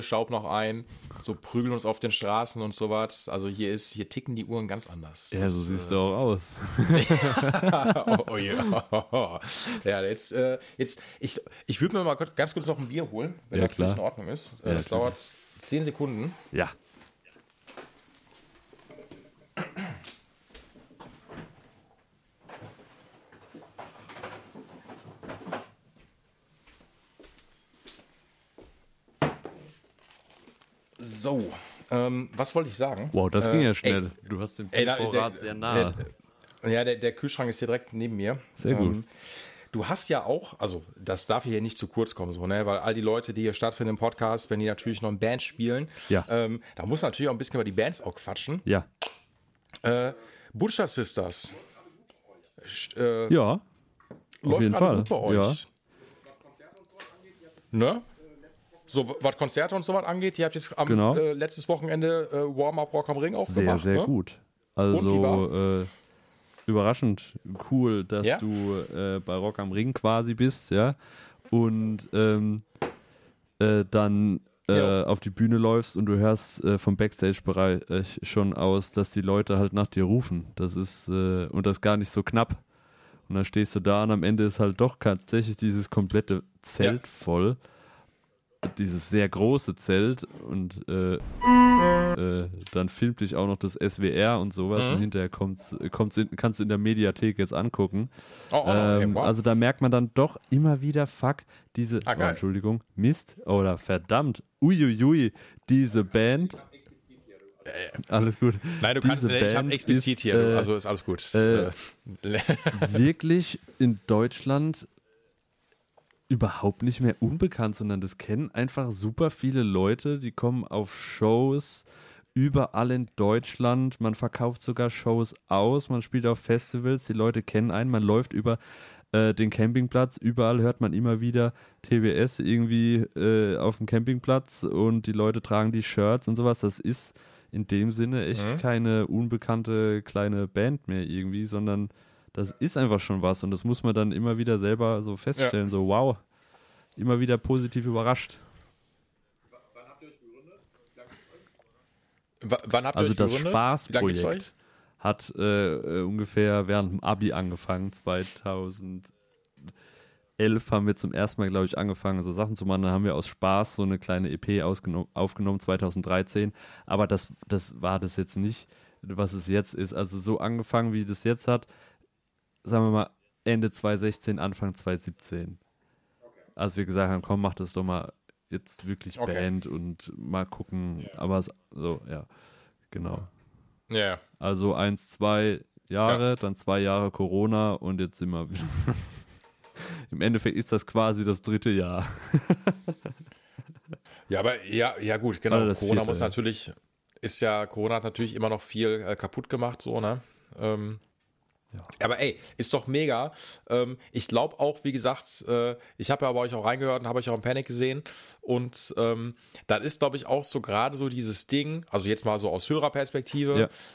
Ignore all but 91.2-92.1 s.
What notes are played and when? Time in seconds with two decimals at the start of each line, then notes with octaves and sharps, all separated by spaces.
91.42 B3 B5
91.81 F3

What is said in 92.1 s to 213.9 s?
äh, dann filmt dich auch noch das SWR und sowas Mhm. und hinterher kommt's, kommt's in, kannst du in der Mediathek jetzt angucken. Oh, oh, ähm, okay, wow. Also da merkt man dann doch immer wieder, fuck, diese, Ah, oh. Entschuldigung, Mist oder verdammt, uiuiui, diese Band. Alles gut. Nein, du Diese kannst, ich habe Band explizit ist, hier, äh, also ist alles gut. äh, Äh, wirklich in Deutschland überhaupt nicht mehr unbekannt, sondern das kennen einfach super viele Leute, die kommen auf Shows überall in Deutschland, man verkauft sogar Shows aus, man spielt auf Festivals, die Leute kennen einen, man läuft über äh, den Campingplatz, überall hört man immer wieder TBS irgendwie äh, auf dem Campingplatz und die Leute tragen die Shirts und sowas, das ist in dem Sinne echt Mhm. keine unbekannte kleine Band mehr irgendwie, sondern das ist einfach schon was und das muss man dann immer wieder selber so feststellen, so wow, immer wieder positiv überrascht. w- wann habt ihr Also euch das gegründet? Spaßprojekt hat äh, äh, ungefähr während dem Abi angefangen, 2011 haben wir zum ersten Mal, glaube ich, angefangen, so Sachen zu machen. Dann haben wir aus Spaß so eine kleine EP aufgenommen, 2013. Aber das, das war das jetzt nicht, was es jetzt ist. Also so angefangen, wie das jetzt hat, sagen wir mal Ende 2016, Anfang 2017. Als wir gesagt haben, komm, mach das doch mal jetzt wirklich Okay. Band und mal gucken. Aber es, so, ja, genau. Ja, Also eins, zwei Jahre, dann zwei Jahre Corona und jetzt sind wir wieder. Im Endeffekt ist das quasi das dritte Jahr. ja, aber ja, ja gut, genau. Corona vierte, muss ja. natürlich, ist ja, Corona hat natürlich immer noch viel äh, kaputt gemacht, so, ne? Ähm, Ja. Aber ey, ist doch mega. Ähm, ich glaube auch, wie gesagt, äh, ich habe ja bei euch auch reingehört und habe euch auch im Panic gesehen. Und ähm, das ist, glaube ich, auch so gerade so dieses Ding, also jetzt mal so aus Hörerperspektive, Ja.